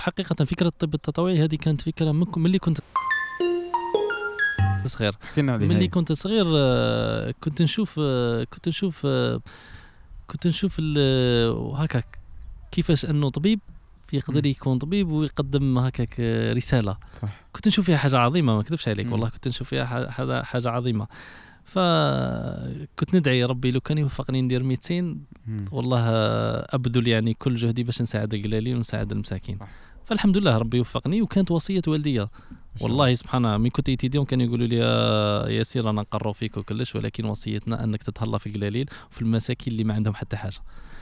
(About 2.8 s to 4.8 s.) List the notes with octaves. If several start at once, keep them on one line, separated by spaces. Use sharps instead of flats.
C6
A6
F4
A#5
G#4
F6
G#6
G2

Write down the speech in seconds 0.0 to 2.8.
حقيقة فكرة الطب التطوعي هذه كانت فكرة من ملي كنت